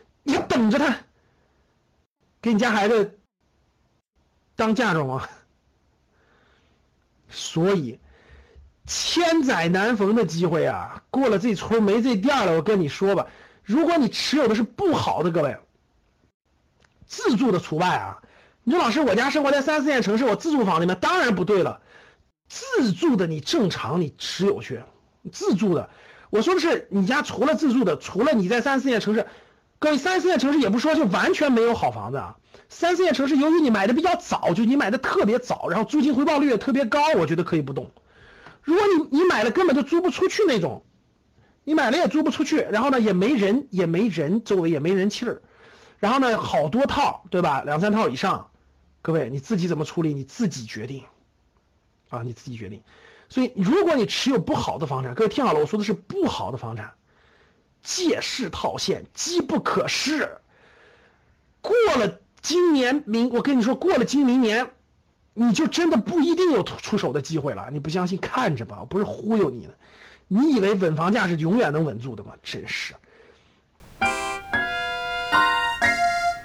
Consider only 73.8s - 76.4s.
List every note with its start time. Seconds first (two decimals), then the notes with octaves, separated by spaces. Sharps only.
74.01 E4 G4 C5 G5 F6 D7
74.53 B4 F5 G#6
75.32 A#5 C6 F6 F#6
75.82 F5 G#6 A#6 C7